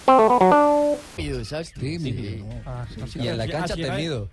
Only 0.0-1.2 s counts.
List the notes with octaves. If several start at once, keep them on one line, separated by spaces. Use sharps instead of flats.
C4
A3
B3
F#3
D4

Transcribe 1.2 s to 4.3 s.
Tímido, exacto. Tímido. no. Ah, así Y en la cancha temido.